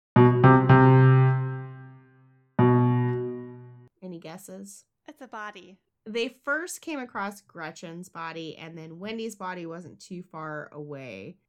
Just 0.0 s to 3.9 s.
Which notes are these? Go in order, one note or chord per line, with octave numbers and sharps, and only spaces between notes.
B2
C3
C3
B2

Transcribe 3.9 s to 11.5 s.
Any guesses? It's a body. They first came across Gretchen's body and then Wendy's body wasn't too far away.